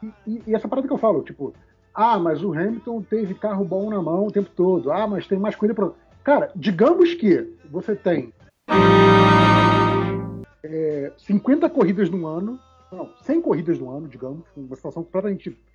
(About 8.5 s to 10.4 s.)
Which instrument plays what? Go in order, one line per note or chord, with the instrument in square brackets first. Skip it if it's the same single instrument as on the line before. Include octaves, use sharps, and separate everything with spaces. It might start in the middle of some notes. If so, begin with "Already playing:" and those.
[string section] A1 F3 G3 [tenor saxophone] D#4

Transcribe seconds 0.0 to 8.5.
E, e essa parada que eu falo, tipo, ah, mas o Hamilton teve carro bom na mão o tempo todo. Ah, mas tem mais corrida pra. Cara, digamos que você tem